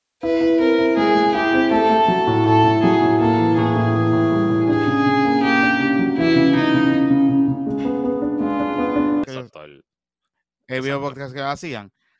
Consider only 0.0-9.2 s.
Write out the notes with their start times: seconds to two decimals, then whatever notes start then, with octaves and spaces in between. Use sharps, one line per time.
0.23 E4 B4
0.41 E4
0.60 C4 A#4
0.79 E4
0.97 G#3 G#4
1.15 G#3
1.34 E4 G4
1.53 C4
1.71 A3 A4
1.89 A3
2.08 F#3
2.27 A2
2.45 A2 A4
2.64 A2
2.83 F#3 G#4
3.02 A2
3.20 A#3 A4
3.39 E3
3.57 A2 G#4
3.76 A2
3.95 E3
4.13 A2
4.32 G3
4.50 A2
4.69 D4 G#4
4.87 C#3
5.06 C#3
5.25 A#3
5.43 A#3 G4
5.62 D4
5.80 C#3
5.99 F#3
6.17 E3 E4
6.36 C#3
6.55 C#3 D#4
6.74 C#3
6.91 C#3
7.10 C#3
7.29 C#3
7.48 C#3
7.67 G#3
7.85 B3
8.04 B3
8.22 D4
8.41 G#3 F4
8.60 D4
8.78 B3
8.96 D4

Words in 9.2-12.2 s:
que exacto, video podcast que hacían.